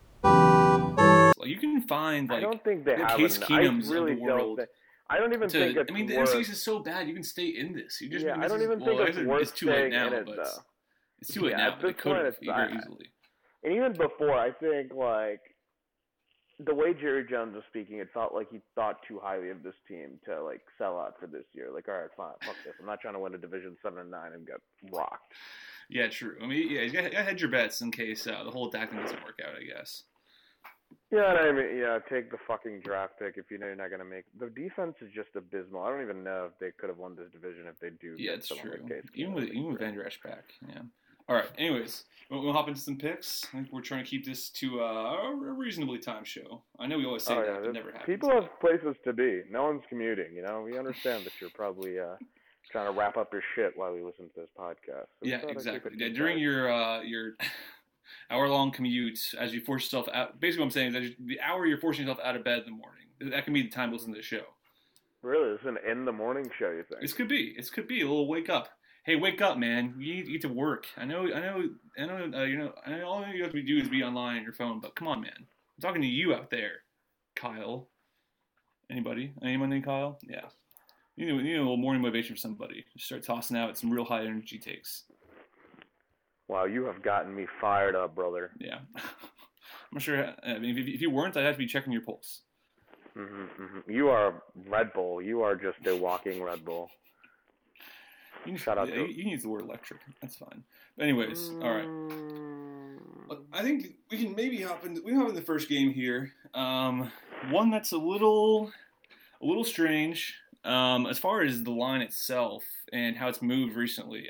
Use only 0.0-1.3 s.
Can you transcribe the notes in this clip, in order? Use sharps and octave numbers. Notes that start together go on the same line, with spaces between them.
E1 E2 C#3 F#3 G4 B4
G2 E3 G3 A4 C#5